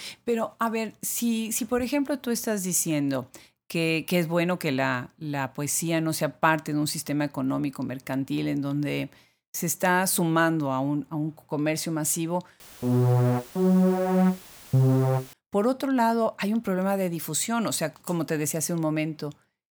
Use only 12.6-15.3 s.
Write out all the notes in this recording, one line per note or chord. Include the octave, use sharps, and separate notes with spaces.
B2
F#3
C3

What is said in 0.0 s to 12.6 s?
Pero a ver, si, si por ejemplo tú estás diciendo que, que es bueno que la, la, poesía no sea parte de un sistema económico mercantil en donde se está sumando a un, a un comercio masivo,